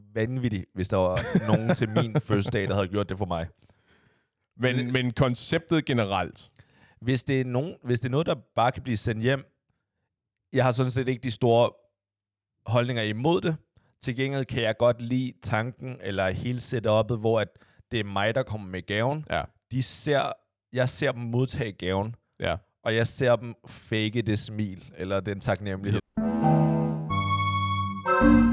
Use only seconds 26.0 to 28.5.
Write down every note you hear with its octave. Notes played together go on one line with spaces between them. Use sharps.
E2 A3
D#3 G5
G2 C#6
F#3 C5 A#5 E6
G#1 G2 A#3 D4